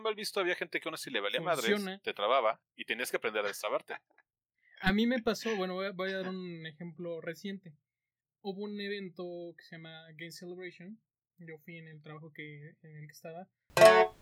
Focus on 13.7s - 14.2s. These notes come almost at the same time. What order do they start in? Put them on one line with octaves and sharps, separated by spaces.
F3 A3 F#3